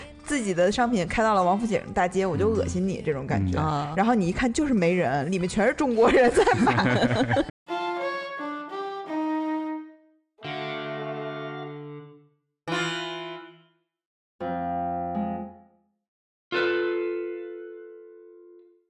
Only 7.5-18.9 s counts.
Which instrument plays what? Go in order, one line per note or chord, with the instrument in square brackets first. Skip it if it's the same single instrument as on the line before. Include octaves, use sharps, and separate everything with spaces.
[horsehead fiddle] F4 A5
C#5
D4
G4
D#4
[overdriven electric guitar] D3 [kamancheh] A3 [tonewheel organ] F#4 F5
[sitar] E3 F4
[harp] F2
G#3
[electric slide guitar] F4 A4 B4